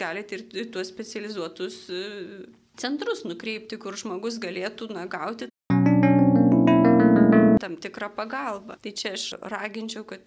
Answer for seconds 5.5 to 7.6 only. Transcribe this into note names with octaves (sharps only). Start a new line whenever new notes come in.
B2 F#3 C#4
D4
C#4
C4
A#3
E4
E4
A#3
A3
G#3
A3